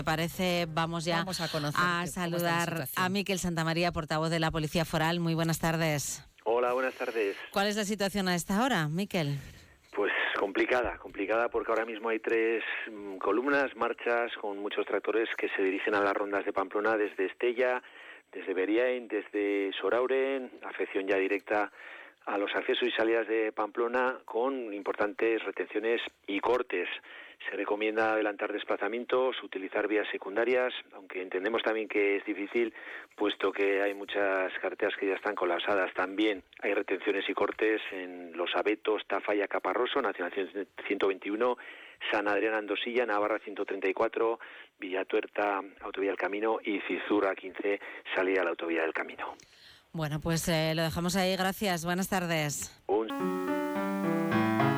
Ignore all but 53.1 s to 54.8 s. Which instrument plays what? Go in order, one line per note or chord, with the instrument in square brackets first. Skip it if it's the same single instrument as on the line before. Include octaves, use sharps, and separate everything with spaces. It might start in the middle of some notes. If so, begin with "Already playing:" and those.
Already playing: [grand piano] C#4
F#3
D4
G3
E3
A2
C#3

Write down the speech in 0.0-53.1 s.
parece, vamos ya vamos a, conocer a saludar a Miquel Santamaría, portavoz de la Policía Foral. Muy buenas tardes. Hola, buenas tardes. ¿Cuál es la situación a esta hora, Miquel? Pues complicada, complicada porque ahora mismo hay tres mm, columnas, marchas con muchos tractores que se dirigen a las rondas de Pamplona desde Estella, desde Beriain, desde Sorauren, afección ya directa a los accesos y salidas de Pamplona con importantes retenciones y cortes. Se recomienda adelantar desplazamientos, utilizar vías secundarias, aunque entendemos también que es difícil, puesto que hay muchas carreteras que ya están colapsadas. También hay retenciones y cortes en Los Abetos, Tafalla, Caparroso, Nacional 121, San Adrián Andosilla, Navarra 134, Villatuerta, Autovía del Camino y Cizurra 15, salida a la Autovía del Camino. Bueno, pues eh, lo dejamos ahí. Gracias. Buenas tardes. Un